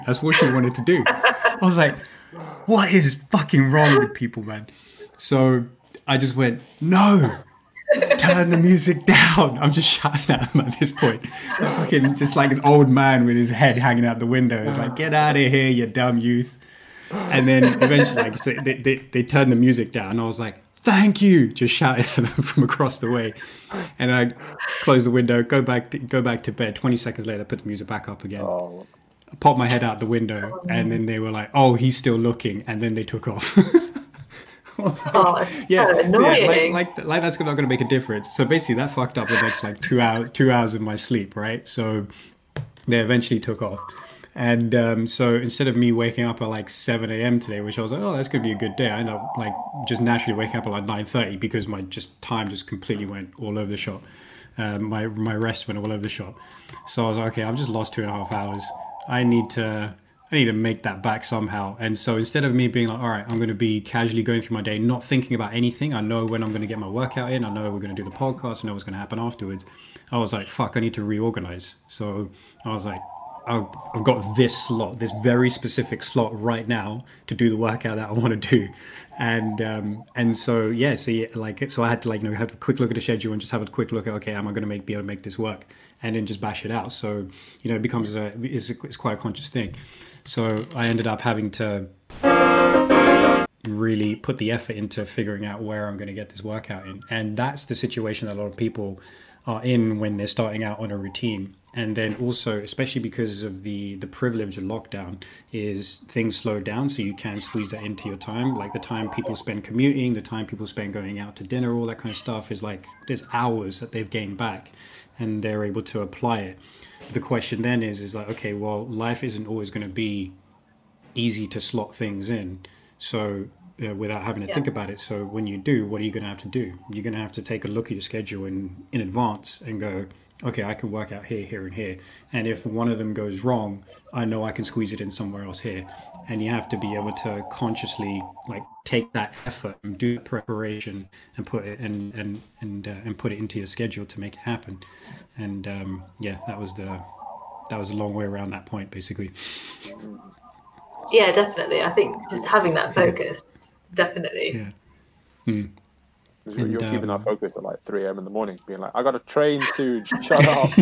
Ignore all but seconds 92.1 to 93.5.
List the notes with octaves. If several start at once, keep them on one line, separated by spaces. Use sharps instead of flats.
G2 F3 A#3 C#4
C4
C4
C4 D#4
G2 F3 A#3 C4 D#4
C#4 F4
C4 D#4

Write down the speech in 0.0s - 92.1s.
That's what she wanted to do. I was like what is fucking wrong with people man? So i just went no. Turn the music down. I'm just shouting at them at this point. Fucking just like an old man with his head hanging out the window. It's like get out of here you dumb youth. And then eventually like they, they, they turned the music down. I was like thank you just shouting at them from across the way and i close the window go back to, go back to bed 20 seconds later put the music back up again oh. pop my head out the window and then they were like oh he's still looking and then they took off like, oh, yeah, so yeah, like, like, like that's not going to make a difference. So basically, that fucked up the next like two hours, two hours of my sleep, right? So they eventually took off. And um, so instead of me waking up at like 7 a.m. today, which I was like, oh, that's going to be a good day, I ended up like just naturally waking up at like 9.30 because my just time just completely went all over the shop. Um, my, my rest went all over the shop. So I was like, okay, I've just lost two and a half hours. I need to I need to make that back somehow. And so instead of me being like, all right, I'm going to be casually going through my day, not thinking about anything, I know when I'm going to get my workout in, I know we're going to do the podcast, I know what's going to happen afterwards. I was like, fuck, I need to reorganize. So I was like, I've got this slot, this very specific slot right now to do the workout that I want to do, and um, and so yeah, so yeah, like so I had to like you know have a quick look at the schedule and just have a quick look at okay, am I going to make be able to make this work, and then just bash it out. So you know it becomes a it's, a, it's quite a conscious thing. So I ended up having to